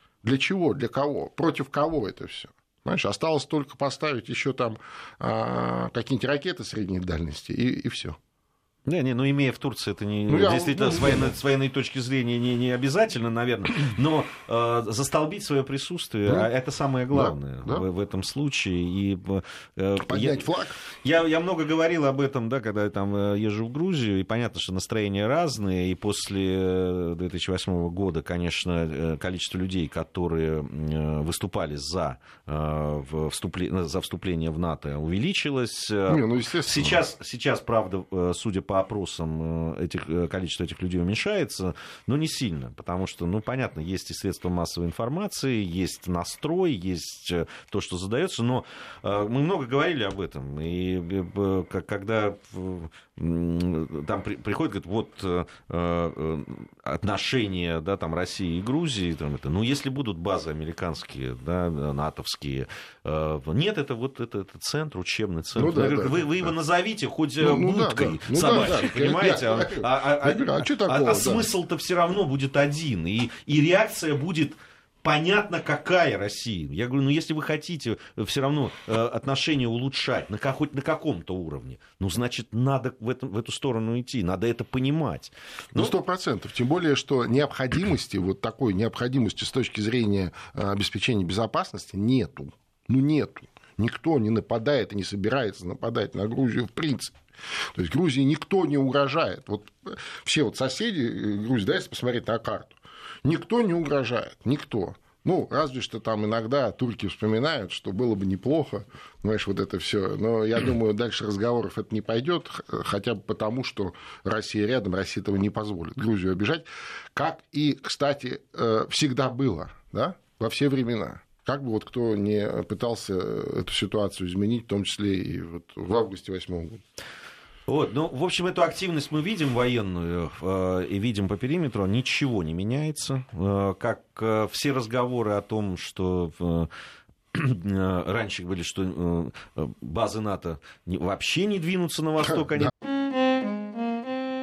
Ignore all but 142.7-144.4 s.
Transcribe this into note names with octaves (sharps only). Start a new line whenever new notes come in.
C#4
C4
G#3
A#3
C4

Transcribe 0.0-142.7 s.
Для чего? Для кого? Против кого это все? Понимаешь, осталось только поставить еще там а, какие-нибудь ракеты средней дальности, и, и все. Да, не, ну имея в Турции это не ну, действительно я, ну, с, военной, с военной точки зрения не, не обязательно, наверное, но э, застолбить свое присутствие, да. это самое главное да, в, в этом случае. И, э, Поднять я, флаг. Я, я много говорил об этом, да, когда я там э, езжу в Грузию, и понятно, что настроения разные, и после 2008 э, года, конечно, э, количество людей, которые выступали за, вступление, за вступление в НАТО, увеличилось. Не, ну, сейчас, сейчас, правда, судя по опросам э, этих, э, количество этих людей уменьшается, но не сильно, потому что, ну, понятно, есть и средства массовой информации, есть настрой, есть э, то, что задается, но мы много говорили об этом, и когда там приходит, говорит, вот отношения, да, там, России и Грузии, там, это, ну, если будут базы американские, да, натовские, нет, это вот это, это центр, учебный центр. Ну, да, да, вы, вы его назовите хоть ну, ну, будкой да, да. да, да, понимаете? Я, а, а, а, а, смысл-то все равно будет один, и, и реакция будет понятно, какая Россия. Я говорю, ну если вы хотите все равно э, отношения улучшать, на, хоть на каком-то уровне, ну значит, надо в, этом, в эту сторону идти, надо это понимать. Ну, сто процентов. Тем более, что необходимости, вот такой необходимости с точки зрения э, обеспечения безопасности нету. Ну нету. Никто не нападает и не собирается нападать на Грузию в принципе. То есть Грузии никто не угрожает. Вот все вот соседи э, Грузии, да, если посмотреть на карту, никто не угрожает, никто. Ну, разве что там иногда турки вспоминают, что было бы неплохо, знаешь, вот это все. Но я думаю, дальше разговоров это не пойдет, хотя бы потому, что Россия рядом, Россия этого не позволит Грузию обижать. Как и, кстати, э, всегда было, да, во все времена. Как бы вот кто не пытался эту ситуацию изменить, в том числе и вот в августе 2008 года. Вот, ну, в общем, эту активность мы видим военную э, и видим по периметру, ничего не меняется. Э, как э, все разговоры о том, что э, раньше были, что э, базы НАТО вообще не двинутся на восток, они да.